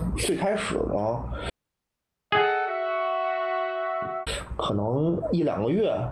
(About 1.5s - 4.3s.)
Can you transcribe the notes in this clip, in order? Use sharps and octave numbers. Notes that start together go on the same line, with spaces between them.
G#4 A4 D#5 F#5
F#4 E5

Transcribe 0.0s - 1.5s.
最开始呢，